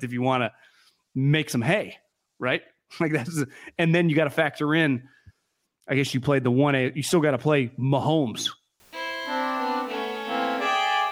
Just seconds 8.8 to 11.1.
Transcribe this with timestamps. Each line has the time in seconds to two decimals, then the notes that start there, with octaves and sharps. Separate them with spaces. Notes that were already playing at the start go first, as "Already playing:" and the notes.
8.93 E4 C5
9.27 C4 D4
9.58 B3
9.87 A3 B3 C#4
10.26 E3 A#3 C4
10.60 G#4 D5 E5 G5